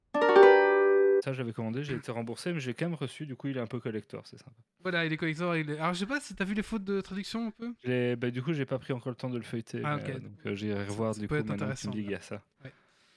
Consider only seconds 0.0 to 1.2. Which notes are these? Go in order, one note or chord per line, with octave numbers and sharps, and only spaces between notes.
D4
A#4
F#4
G4
B4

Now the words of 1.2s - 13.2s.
Ça, j'avais commandé, j'ai été remboursé, mais j'ai quand même reçu. Du coup, il est un peu collector, c'est sympa. Voilà, il est- Alors, je sais pas si t'as vu les fautes de traduction un peu? Bah, du coup, j'ai pas pris encore le temps de le feuilleter. Ah, mais, euh, donc euh, j'irai revoir ça du peut coup être maintenant tu intéressant, me dis y a ça.